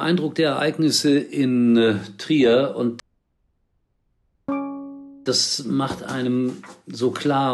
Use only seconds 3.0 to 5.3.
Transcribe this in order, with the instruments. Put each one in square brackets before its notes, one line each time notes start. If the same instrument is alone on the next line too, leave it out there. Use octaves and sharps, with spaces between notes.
[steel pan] C#4 D6